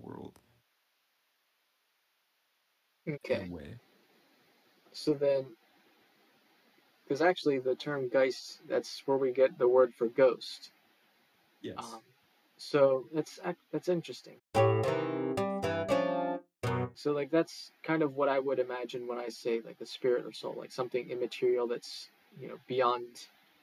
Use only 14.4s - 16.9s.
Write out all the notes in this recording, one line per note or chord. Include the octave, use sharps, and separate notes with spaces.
A2 G4 C#5
C3 D#3 E3
G3
G2 E3
F3 C#4 D4
F#2 B2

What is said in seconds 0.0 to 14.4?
world in Okay, way so then, because actually the term Geist, that's where we get the word for ghost. yes Um, so that's ac- that's interesting.